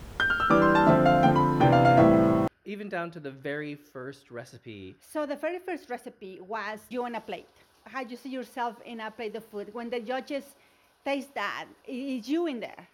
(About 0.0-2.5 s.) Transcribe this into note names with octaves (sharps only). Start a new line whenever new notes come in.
G6
F6
E6
E3 G3 D4 D6
C6
A5
D3 F3 C4 E5
F5
D3 F3 C4 G5
B5
C3 E3 B3 D4 G5
F5
F5
A2 E3 G3 C4 E5